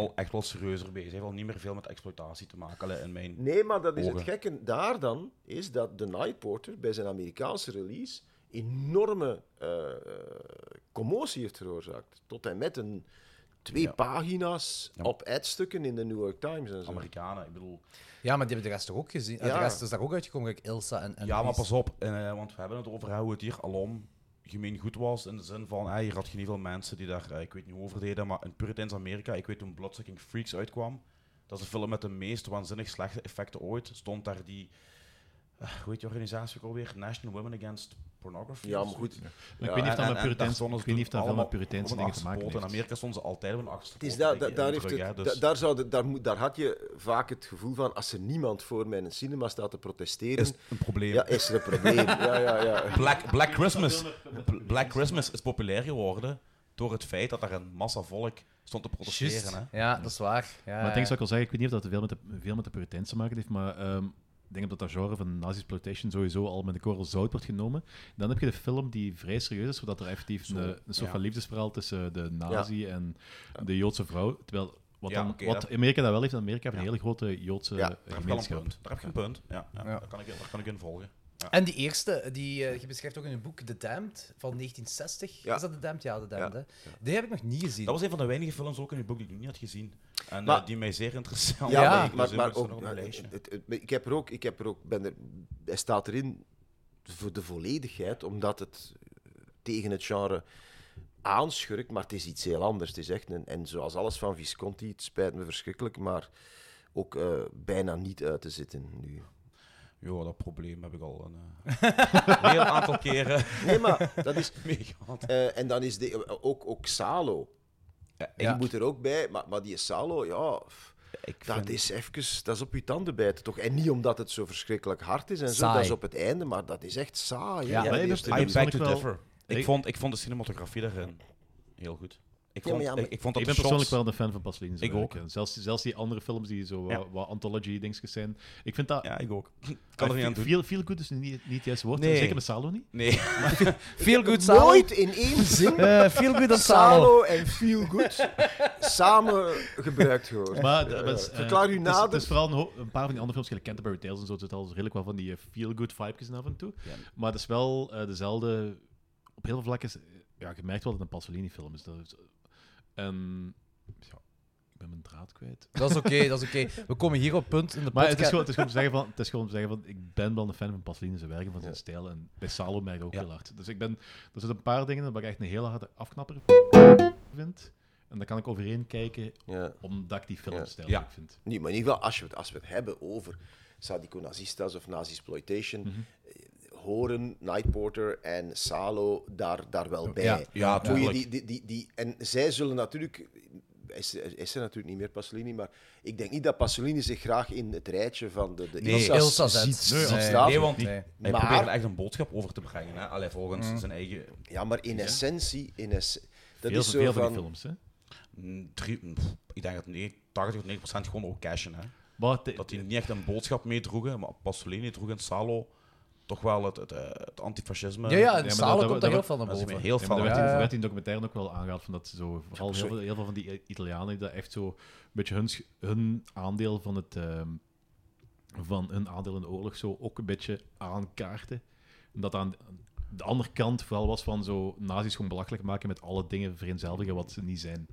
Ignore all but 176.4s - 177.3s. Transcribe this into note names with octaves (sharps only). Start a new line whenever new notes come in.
B4
C3 E3 G#3 B3 F4 A4
F4